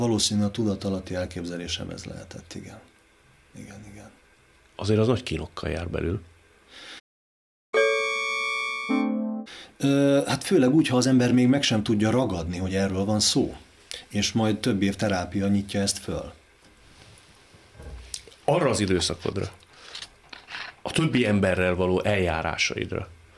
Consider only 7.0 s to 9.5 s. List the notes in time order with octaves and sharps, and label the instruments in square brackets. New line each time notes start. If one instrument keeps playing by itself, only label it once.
[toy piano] A4 C#5 [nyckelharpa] C#6 D6
[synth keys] A3 C4 D4